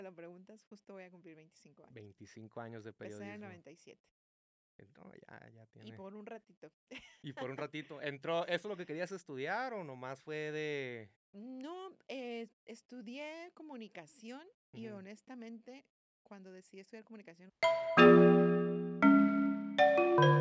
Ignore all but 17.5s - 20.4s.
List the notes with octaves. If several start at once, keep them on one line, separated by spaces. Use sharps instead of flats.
E5 B5
F3 B3 F4 G#4 D5 G5
G#3 C#4
D5 F#5
F4
D3 C5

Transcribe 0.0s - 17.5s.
lo preguntas, justo voy a cumplir 25 años. 25 años de Empecé en el periodismo. 97. No, ya, ya tiene. Y por un ratito. Y por un ratito, ¿entró, eso es lo que querías estudiar o nomás fue de... No, eh, estudié comunicación y honestamente, cuando decidí estudiar comunicación